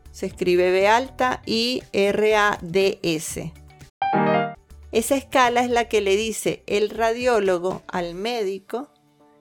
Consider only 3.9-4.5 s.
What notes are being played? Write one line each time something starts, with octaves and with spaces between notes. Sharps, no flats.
G5
D#3 G3 A#3 G#5
D#5
F5